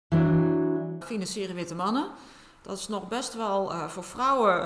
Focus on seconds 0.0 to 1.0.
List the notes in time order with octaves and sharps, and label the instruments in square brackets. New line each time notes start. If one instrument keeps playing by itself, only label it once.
[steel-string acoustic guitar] E3 F#3 D4